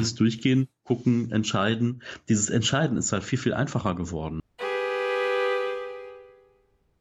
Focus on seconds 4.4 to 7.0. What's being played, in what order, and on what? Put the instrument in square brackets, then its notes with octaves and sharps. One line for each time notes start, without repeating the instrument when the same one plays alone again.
[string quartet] G4 G#4 B4